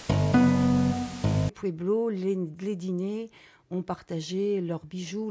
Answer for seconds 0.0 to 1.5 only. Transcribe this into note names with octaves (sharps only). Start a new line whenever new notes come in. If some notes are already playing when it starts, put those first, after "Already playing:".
G1
F#1 B3
G#1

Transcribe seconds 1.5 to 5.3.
pueblos, les, les dîners ont partagé leurs bijoux,